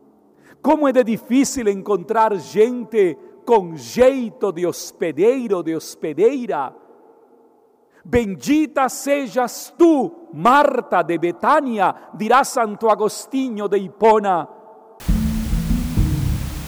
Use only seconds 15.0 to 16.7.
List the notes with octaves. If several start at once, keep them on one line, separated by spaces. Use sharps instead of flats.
D2
E3
B3
C#2 D#3
E3